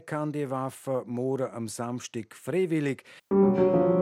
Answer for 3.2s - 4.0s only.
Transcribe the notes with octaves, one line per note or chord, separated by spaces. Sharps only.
G3
B2 F#3
F#3
F3